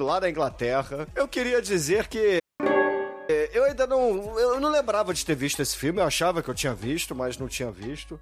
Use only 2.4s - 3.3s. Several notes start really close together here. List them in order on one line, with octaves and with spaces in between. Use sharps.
D4 G4 C#5